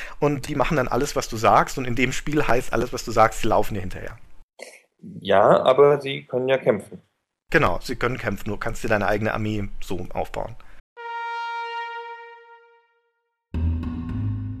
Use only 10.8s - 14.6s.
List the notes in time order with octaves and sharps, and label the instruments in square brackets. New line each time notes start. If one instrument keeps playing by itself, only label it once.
[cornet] A#4
[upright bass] E2
B3
G#1